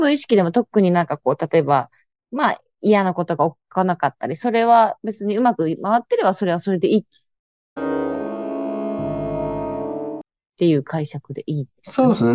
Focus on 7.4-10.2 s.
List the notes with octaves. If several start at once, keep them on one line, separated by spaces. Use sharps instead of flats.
E2 D#3 C#4 E4
C#2 G#3 A3
G#1 D3 D#4
D3 D#4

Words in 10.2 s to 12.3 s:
ていう解釈でいい、そうですね。